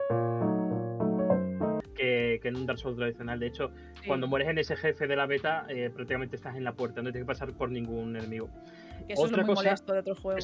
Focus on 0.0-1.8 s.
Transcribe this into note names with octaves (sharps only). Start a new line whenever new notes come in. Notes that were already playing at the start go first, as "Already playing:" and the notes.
Already playing: C#5
A#2
F#3 A3 D#4
A#2
F#3 A3 D#4
C#5
F#2 C5
D#3 A3 D#4